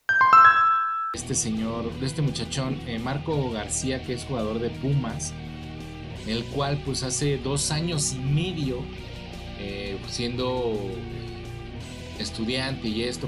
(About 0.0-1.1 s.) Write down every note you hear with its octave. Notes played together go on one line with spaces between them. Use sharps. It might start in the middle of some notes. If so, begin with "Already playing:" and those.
G6
C6
E6
G#6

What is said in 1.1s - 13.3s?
este señor, de este muchachón, eh, Marco García, que es jugador de Pumas, el cual pues hace dos años y medio, eh, siendo estudiante y esto